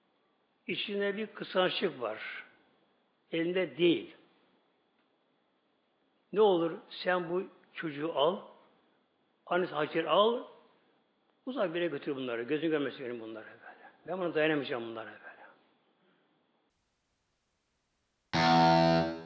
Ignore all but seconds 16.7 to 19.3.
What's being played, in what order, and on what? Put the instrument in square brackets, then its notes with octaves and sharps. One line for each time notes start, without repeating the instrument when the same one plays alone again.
[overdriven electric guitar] E2